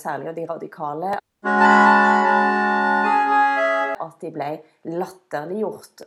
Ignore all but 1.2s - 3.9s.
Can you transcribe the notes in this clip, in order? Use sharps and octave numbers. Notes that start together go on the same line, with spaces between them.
G#3 C#4 F#4
A5
B5
A5
B5
G#3 C#4 F#4 A5
C#4 G#4 G#5
G#5
E5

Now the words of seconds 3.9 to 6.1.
at de ble latterliggjort.